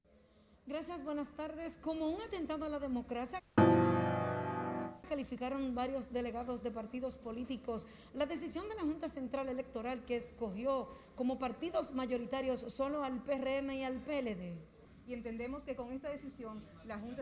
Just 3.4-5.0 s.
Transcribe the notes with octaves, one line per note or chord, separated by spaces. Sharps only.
G2 B2 E3 F3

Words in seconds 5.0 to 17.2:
calificaron varios delegados de partidos políticos la decisión de la Junta Central Electoral que escogió como partidos mayoritarios solo al PRM y al PLD. Y entendemos que con esta decisión la Junta